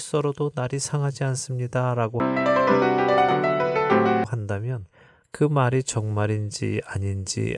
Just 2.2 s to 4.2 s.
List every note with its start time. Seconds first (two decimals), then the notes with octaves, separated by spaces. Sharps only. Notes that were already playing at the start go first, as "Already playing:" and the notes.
Already playing: C3 G3 C4 E4
2.37 E5
2.46 D5
2.56 C5
2.67 C3 G3 D4 B4
2.82 F#4
2.98 G4
3.08 D5
3.18 F#5
3.29 D3 F#3 B3 F#5
3.44 E5
3.60 B4
3.75 A4
3.90 A2 F#3 C4 G4
4.05 F#4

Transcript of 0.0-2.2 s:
썰어도 날이 상하지 않습니다 라고